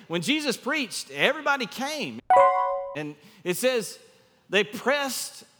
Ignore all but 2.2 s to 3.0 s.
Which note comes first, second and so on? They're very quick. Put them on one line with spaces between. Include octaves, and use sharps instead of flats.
F#5 B5 C#5 C6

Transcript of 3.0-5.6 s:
And it says they pressed